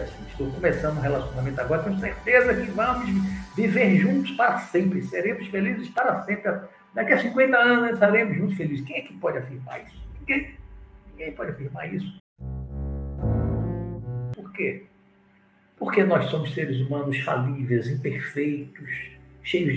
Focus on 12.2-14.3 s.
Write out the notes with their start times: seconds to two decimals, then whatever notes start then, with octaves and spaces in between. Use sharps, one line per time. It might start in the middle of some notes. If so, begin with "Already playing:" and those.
12.40 C2
12.71 C#2
13.20 A1 D#2
13.61 F3
14.01 B2